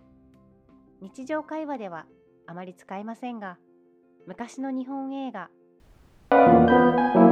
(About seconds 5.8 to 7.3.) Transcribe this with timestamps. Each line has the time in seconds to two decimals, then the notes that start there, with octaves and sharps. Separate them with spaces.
6.32 C#4 B4 D5 D#5 F5 F#5
6.46 E2 A#3 F4
6.68 B3 B5 G6
6.98 G#5
7.15 F#3 A#3 E4